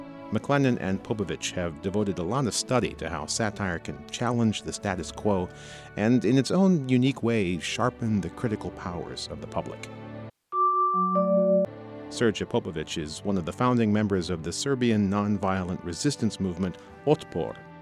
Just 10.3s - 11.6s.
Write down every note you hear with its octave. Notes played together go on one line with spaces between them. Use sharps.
F#4 D6
F#4
F#3
A3 D5
F#4